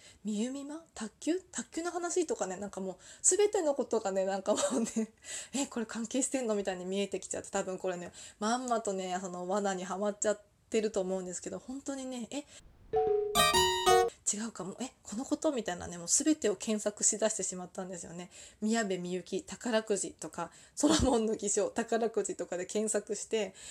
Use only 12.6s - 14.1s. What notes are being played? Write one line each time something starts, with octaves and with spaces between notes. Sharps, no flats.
A4 F#5
G#4
D#5 F5 G5 D6
F#4 A#5 B5
F#4 A#4 F5 D#6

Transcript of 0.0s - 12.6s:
みゆみま卓球？卓球の話とかね、なんかもう全てのことがね、なんかもうね、え、これ関係してんの？みたいに見えてきちゃって、多分これね、まんまとね、その罠にはまっちゃって、ってると思うんですけど、本当にね、え、